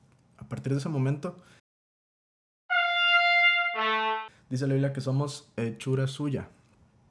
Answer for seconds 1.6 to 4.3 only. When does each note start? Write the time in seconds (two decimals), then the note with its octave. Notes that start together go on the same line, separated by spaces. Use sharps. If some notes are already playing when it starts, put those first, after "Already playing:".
2.72 F5
3.75 A3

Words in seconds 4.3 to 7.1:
dice la Biblia que somos hechura suya.